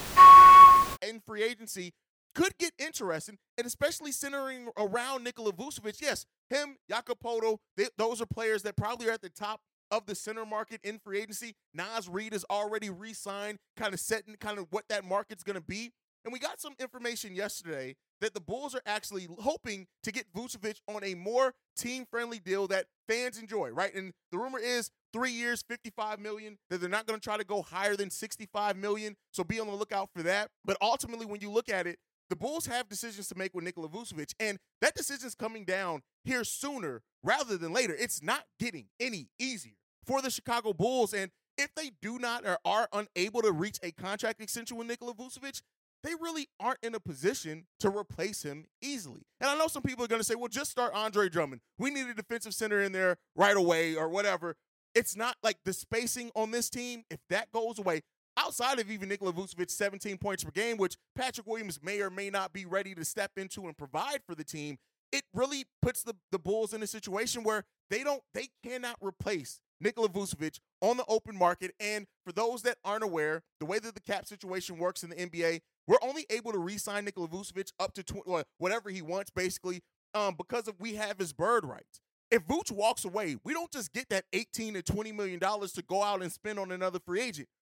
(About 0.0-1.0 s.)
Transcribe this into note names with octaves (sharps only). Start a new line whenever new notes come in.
C#6